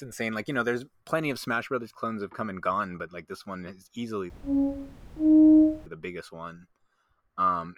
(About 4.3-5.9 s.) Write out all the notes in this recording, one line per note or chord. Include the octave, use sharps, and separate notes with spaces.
C#4
D#4